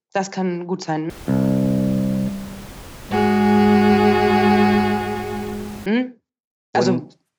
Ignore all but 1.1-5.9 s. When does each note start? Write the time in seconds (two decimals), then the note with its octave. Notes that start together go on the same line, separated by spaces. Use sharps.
1.28 C2
3.10 G#2 G#3 F#4 G#4